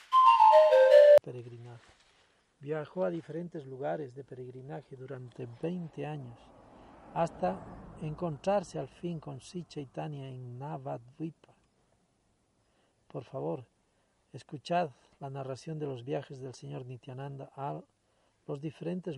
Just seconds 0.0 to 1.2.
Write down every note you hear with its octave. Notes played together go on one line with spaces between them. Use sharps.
C6
A#5
A5
D#5
C5
D5